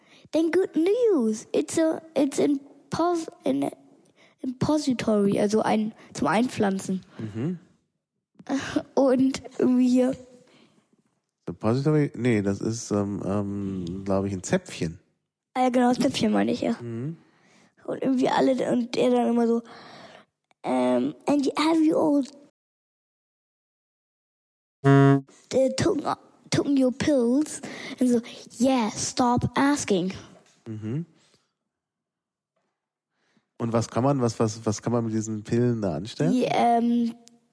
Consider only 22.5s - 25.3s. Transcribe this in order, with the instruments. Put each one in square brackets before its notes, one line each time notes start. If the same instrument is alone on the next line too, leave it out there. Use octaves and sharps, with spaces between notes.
[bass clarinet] C#3 [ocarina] C#4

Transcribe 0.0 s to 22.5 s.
Then good news. It's a, it's in, pos, in impository, also ein, zum Einpflanzen. Und irgendwie hier, Suppository? Nee, das ist, ähm, ähm, glaube ich, ein Zäpfchen. ah ja genau, das Töpfchen meine ich ja. Und irgendwie alle, und er dann immer so, um, and have you all